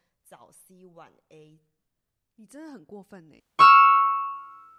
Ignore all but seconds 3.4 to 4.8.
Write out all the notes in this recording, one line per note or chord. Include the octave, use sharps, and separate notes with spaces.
C#6 E6 F6